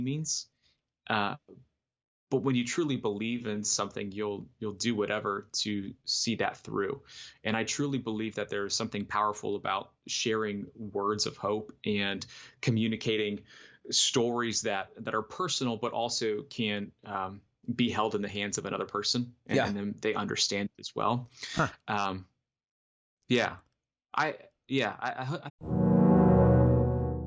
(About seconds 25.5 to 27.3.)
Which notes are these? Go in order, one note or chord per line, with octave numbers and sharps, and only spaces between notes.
D#2 B2 F#3